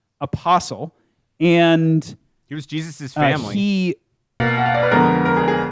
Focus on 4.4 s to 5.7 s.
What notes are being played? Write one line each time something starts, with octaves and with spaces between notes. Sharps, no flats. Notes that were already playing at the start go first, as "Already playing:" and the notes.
Already playing: B2 A#3 F5
F#5
F5
D5
B4
F2 D3 G#3 B3 A#4
A#4
G#4
G#4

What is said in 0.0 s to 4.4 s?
apostle. And He was Jesus' uh, family. he